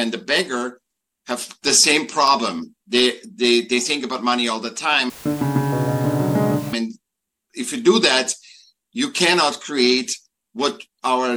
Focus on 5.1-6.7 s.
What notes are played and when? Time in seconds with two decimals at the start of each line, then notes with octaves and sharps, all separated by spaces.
5.25 D3
5.41 C#3
5.56 C#3
5.72 B2
5.87 B2
6.04 D3
6.20 F#3
6.35 G#3
6.50 D3